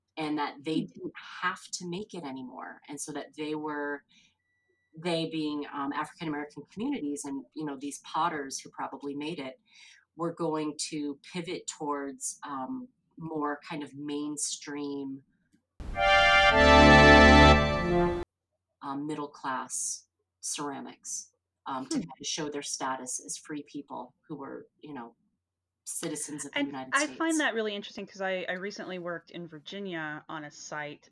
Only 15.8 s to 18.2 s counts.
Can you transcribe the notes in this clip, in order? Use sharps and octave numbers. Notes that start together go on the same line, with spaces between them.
D5 F5 G5
D2 C4 A4 D5 E5 A5
F3